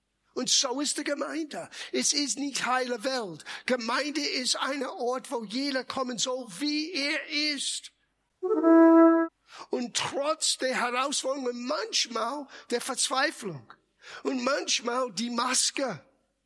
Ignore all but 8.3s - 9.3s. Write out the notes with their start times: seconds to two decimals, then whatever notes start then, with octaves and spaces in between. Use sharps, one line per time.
8.42 F#4
8.49 A4
8.55 D#4
8.61 E4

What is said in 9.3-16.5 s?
Und trotz der Herausforderungen manchmal der Verzweiflung und manchmal die Maske.